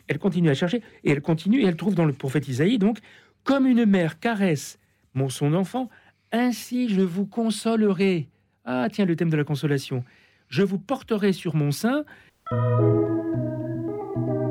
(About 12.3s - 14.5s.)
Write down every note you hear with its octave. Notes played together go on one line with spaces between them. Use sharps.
E5
A#2 B4 D#5
E4 G#4
E4
B2 D#4
E4
G#4
G4
B2 E4
D#4 G4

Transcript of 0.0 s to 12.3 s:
Elle, continue à chercher et elle continue et elle trouve dans le prophète Isaïe, donc, comme une mère caresse mon, son enfant, ainsi je vous consolerai. Ah, tiens, le thème de la consolation. Je vous porterai sur mon sein